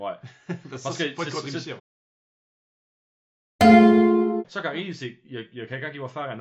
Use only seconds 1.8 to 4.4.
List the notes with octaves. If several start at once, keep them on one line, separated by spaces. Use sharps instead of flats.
G#3 A3 F4 A4 F5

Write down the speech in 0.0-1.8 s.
Ouais. Parce, Parce que que c'est pas de contribution.